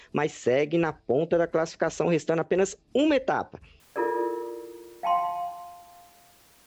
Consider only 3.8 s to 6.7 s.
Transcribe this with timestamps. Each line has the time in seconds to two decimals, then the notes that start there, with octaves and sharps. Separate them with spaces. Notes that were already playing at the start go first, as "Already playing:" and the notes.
3.96 E4 F4 A4 A#4 D5
5.03 F5 G5 A5 C6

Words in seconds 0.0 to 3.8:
mas segue na ponta da classificação, restando apenas uma etapa.